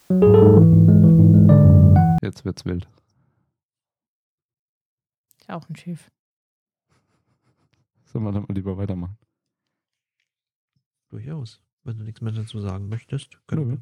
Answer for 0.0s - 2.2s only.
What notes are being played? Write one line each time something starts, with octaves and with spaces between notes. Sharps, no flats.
F#3
G#4
G#2
A4
G#2
E3
G#2
G#3
E3
G#2
G#3
D3 D5
F#2
F#3
E3 F#5